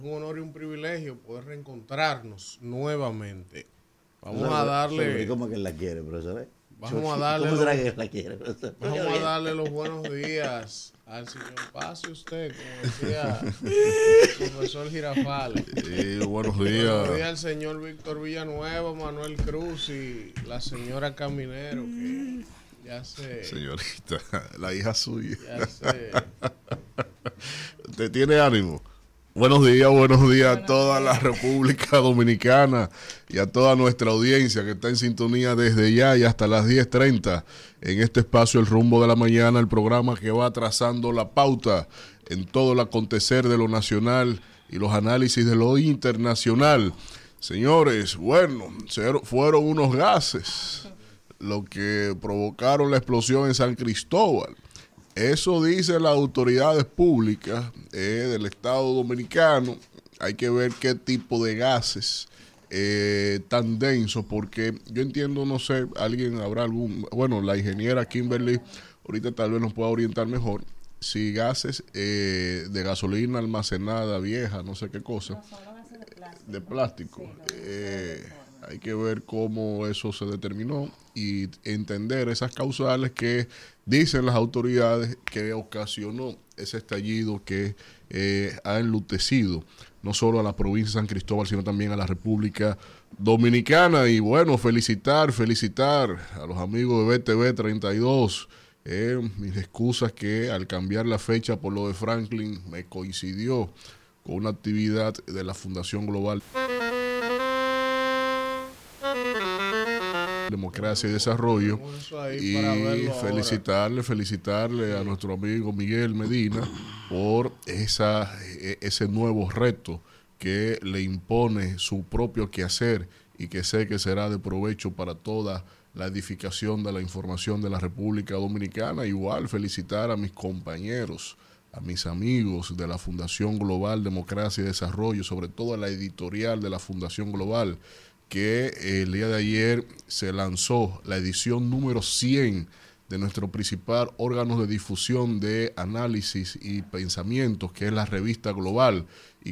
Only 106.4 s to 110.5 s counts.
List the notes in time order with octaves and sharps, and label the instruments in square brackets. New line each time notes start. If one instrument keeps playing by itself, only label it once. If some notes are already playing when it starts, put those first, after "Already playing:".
[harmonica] C4
B3
A#3
B3
A#3
B3
C4
C#4
B3
B3
A3
G3
F#3
G3
A3
A#3
F#3
F3
F#3